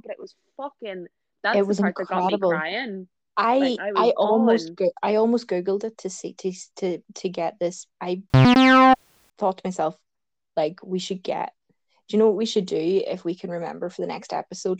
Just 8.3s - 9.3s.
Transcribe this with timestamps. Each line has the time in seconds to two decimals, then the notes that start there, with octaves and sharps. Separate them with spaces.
8.34 C3
8.45 B3
8.56 C4